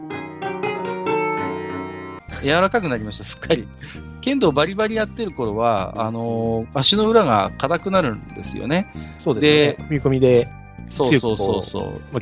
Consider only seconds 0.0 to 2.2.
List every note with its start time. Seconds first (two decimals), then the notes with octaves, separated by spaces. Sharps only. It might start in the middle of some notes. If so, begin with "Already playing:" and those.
Already playing: D#3
0.10 F#2 G#4
0.41 F#3 G4
0.63 G#4
0.75 F#3
0.85 A#4
1.05 D#3 A4
1.37 F#2
1.70 F#2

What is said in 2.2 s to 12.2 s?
柔らかくなりました、すっかり。剣道バリバリやってる頃は、あのー足の裏が硬くなるんですよね。そうですね。踏み込みで、そうそうそうそう。